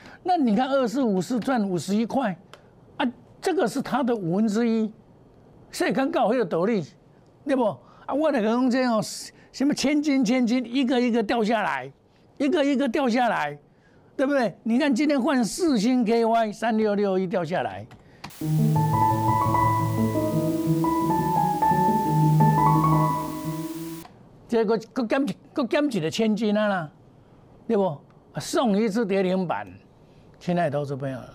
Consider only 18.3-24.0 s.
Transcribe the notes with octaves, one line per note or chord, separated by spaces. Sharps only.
D#3
A3
A2 A5
A2 B5
A5
A2
A2 B5
A2 C#6
B5
A2
E3
A3
D#4
E3
D#4
E3
D#4 B5
F#3
A5
F#3
F#3 G#5
D#4
A5
F#3
G#3
D#3
D#3
G#3 A5
D#3 B5
C#6
D#3
C#6
D#4 B5
D#4
D#4
E3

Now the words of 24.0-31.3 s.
结果个减个减几的千金啊啦，对不？送一次跌停板，亲爱的投资朋友，